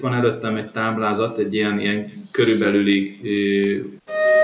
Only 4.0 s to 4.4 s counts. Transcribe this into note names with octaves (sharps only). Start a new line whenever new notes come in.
D#5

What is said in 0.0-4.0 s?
van előttem egy táblázat, egy ilyen, ilyen körülbelüli